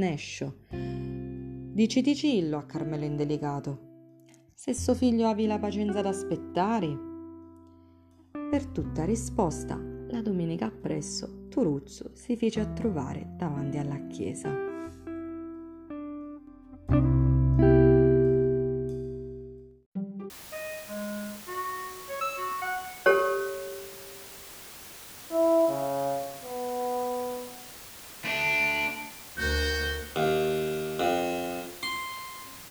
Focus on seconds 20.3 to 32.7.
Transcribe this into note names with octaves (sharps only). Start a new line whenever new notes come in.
D#5
G#3
F#4
C#5
E6
F#4
F#5
G4 A4 C#5
E4
C#3
B3
A3 D4
D2 F#4 A#4 G6
D#2
F2
C6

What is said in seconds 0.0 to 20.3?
escio. Dici Ticillo a Carmelo indelicato. Se suo figlio avi la pazienza d'aspettare, per tutta risposta, la domenica appresso Turuzzo si fece a trovare davanti alla chiesa.